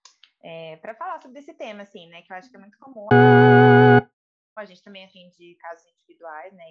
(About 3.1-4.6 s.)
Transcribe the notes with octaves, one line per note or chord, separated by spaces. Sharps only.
B2 G#4 F#5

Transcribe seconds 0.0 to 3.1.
é, para falar sobre esse tema, assim, né? Que eu acho que é muito comum.